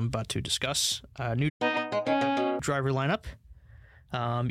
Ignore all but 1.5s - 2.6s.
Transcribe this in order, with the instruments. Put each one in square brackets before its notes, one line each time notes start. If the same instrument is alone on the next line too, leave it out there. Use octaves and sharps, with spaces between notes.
[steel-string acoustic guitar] B3 [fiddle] D#4
[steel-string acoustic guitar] B3
G#3
[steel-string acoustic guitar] D#3 [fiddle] C#4
[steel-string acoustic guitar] C#3
B2